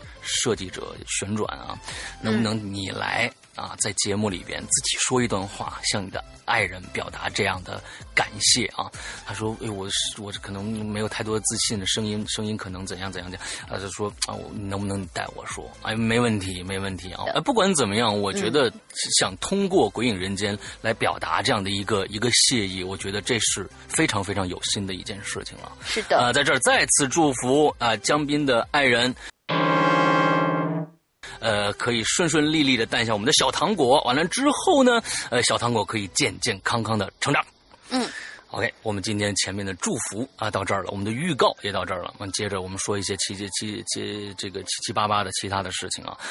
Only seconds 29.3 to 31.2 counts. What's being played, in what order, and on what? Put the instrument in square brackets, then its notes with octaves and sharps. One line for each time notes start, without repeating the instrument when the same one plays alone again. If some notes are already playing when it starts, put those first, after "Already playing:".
[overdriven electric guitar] D3 E3 [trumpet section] G3 C#4 C5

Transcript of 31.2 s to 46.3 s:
呃，可以顺顺利利的诞下我们的小糖果。完了之后呢，呃。小糖果可以健健康康的成长。嗯。OK，我们今天前面的祝福啊到这儿了，我们的预告也到这儿了。我们接着我们说一些七七七七这个七七八八的其他的事情啊。